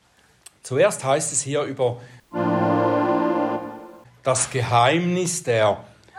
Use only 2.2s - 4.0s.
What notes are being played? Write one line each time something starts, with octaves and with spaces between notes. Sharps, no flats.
A2 F3 A#3 D4 F4